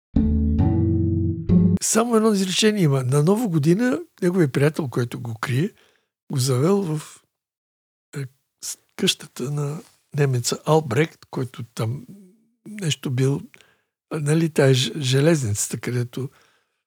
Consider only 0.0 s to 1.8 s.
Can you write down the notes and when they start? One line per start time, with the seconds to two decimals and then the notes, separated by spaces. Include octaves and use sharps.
0.16 D#2 A3 C#4
0.59 F#2 A#2 D#3 E3
1.49 G2 F3 F#3 G#3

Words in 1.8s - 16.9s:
Само едно изречение има. На нова година неговият приятел, който го крие, го завел в е, къщата на немеца Албрехт, който там нещо бил, нали, тая железницата, където